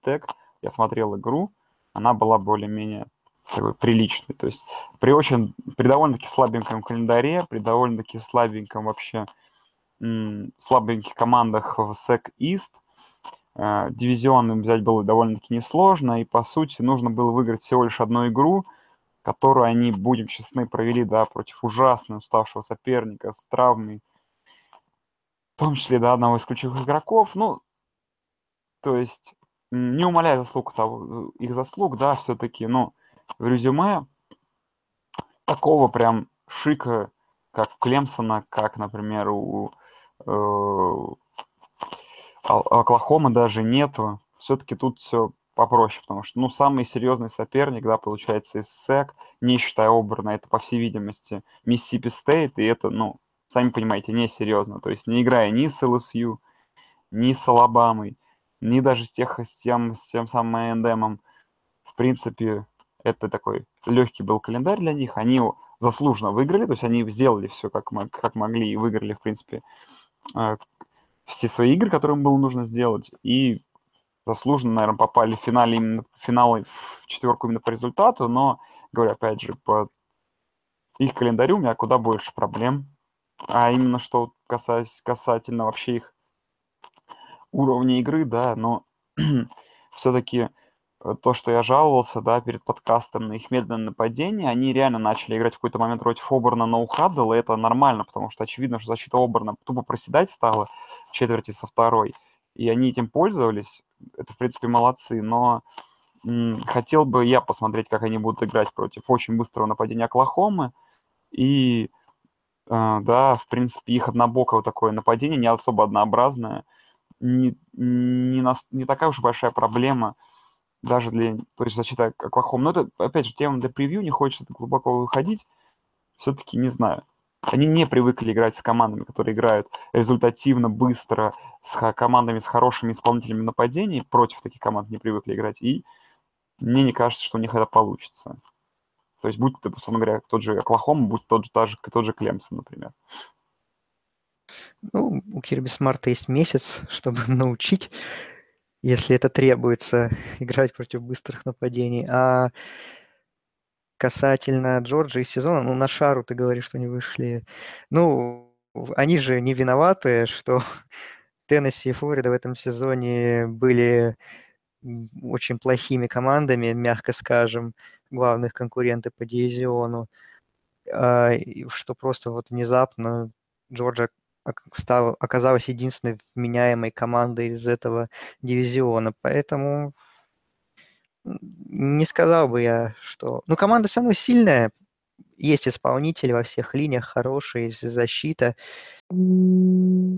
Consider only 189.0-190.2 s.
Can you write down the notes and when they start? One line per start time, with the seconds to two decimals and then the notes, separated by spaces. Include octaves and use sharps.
189.13 F#3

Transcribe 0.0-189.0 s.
Тек– я смотрел игру, она была более-менее такой приличной. То есть при очень, при довольно-таки слабеньком календаре, при довольно-таки слабеньком вообще, слабеньких командах в SEC East, э, дивизион взять было довольно-таки несложно, и по сути нужно было выиграть всего лишь одну игру, которую они, будем честны, провели, да, против ужасно уставшего соперника с травмой, в том числе, да, одного из ключевых игроков. Ну, то есть не умаляя заслуг того, их заслуг, да, все-таки, но в резюме такого прям шика, как у Клемсона, как, например, у э, Оклахомы даже нету. Все-таки тут все попроще, потому что, ну, самый серьезный соперник, да, получается, из SEC, не считая Оберна, это, по всей видимости, Миссисипи Стейт, и это, ну, сами понимаете, несерьезно. То есть не играя ни с LSU, ни с Алабамой, ни даже с, тех, с, тем, с тем самым Эндемом, в принципе, это такой легкий был календарь для них. Они заслуженно выиграли, то есть они сделали все как, как могли и выиграли, в принципе, все свои игры, которые им было нужно сделать. И заслуженно, наверное, попали в финале именно финалы в четверку именно по результату, но, говорю, опять же, по их календарю у меня куда больше проблем. А именно что касаясь, касательно вообще их уровня игры, да, но все-таки то, что я жаловался, да, перед подкастом на их медленное нападение, они реально начали играть в какой-то момент против Оберна на ухадл, и это нормально, потому что очевидно, что защита Оберна тупо проседать стала в четверти со второй, и они этим пользовались, это, в принципе, молодцы, но м- хотел бы я посмотреть, как они будут играть против очень быстрого нападения Оклахомы, и, э, да, в принципе, их однобокое такое нападение, не особо однообразное, не, не, нас, не такая уж большая проблема даже для то есть защиты Оклахом. Но это, опять же, тема для превью, не хочется глубоко выходить. Все-таки не знаю. Они не привыкли играть с командами, которые играют результативно, быстро, с командами с хорошими исполнителями нападений. Против таких команд не привыкли играть. И мне не кажется, что у них это получится. То есть, будь это, условно говоря, тот же Оклахома, будь тот же, тот же, тот же Клемсон, например. Ну, у Кирби Смарта есть месяц, чтобы научить, если это требуется, играть против быстрых нападений. А касательно Джорджа и сезона, ну, на шару ты говоришь, что не вышли. Ну, они же не виноваты, что Теннесси и Флорида в этом сезоне были очень плохими командами, мягко скажем, главных конкуренты по дивизиону, а, что просто вот внезапно Джорджа стал, оказалась единственной вменяемой командой из этого дивизиона. Поэтому не сказал бы я, что... Ну, команда все равно сильная. Есть исполнители во всех линиях, хорошие, защита.